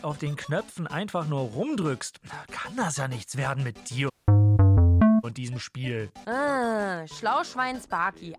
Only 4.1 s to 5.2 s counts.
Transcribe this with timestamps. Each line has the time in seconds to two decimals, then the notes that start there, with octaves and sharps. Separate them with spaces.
4.28 G#2
4.59 G2
4.77 F2
5.01 A3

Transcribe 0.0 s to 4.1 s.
auf den Knöpfen einfach nur rumdrückst, kann das ja nichts werden mit dir